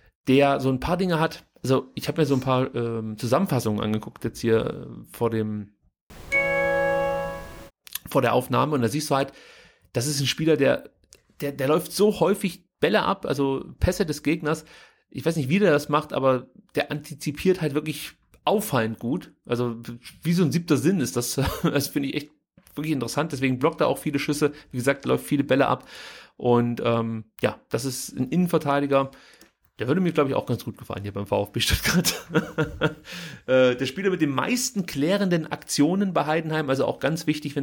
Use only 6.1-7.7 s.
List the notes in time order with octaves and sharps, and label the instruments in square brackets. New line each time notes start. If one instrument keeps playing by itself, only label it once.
[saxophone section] E3 C#5 [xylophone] C#7